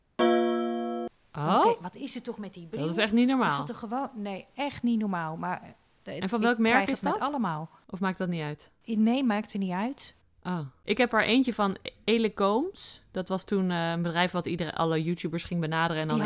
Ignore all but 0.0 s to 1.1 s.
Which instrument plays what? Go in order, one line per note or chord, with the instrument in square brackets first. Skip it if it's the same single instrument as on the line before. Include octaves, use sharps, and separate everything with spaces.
[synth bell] A#3 F4 B4 F5 E6 G7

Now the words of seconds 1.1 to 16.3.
Oh, wat is er toch met die bril? dat is echt niet Is normaal. dat er gewoon... Nee, echt niet normaal. Maar, eh, En van welk merk is het dat? allemaal. Of maakt dat niet uit? Nee, maakt er niet uit. Oh. Ik heb er eentje van Ele Combs. Dat was toen eh, een bedrijf wat iedereen, alle YouTubers ging benaderen en dan Die